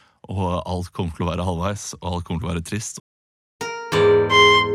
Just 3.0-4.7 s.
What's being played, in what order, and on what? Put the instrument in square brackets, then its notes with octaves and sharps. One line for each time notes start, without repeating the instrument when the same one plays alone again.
[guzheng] A#4
E2 G#2 D5
[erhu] C6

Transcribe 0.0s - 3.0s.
Og alt kommer til å være halvveis, og alt kommer til å være trist.